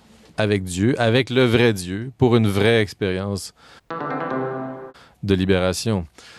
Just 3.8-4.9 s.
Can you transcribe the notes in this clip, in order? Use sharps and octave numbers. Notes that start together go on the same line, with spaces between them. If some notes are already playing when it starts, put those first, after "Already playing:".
E3
D3
C4
E3
C3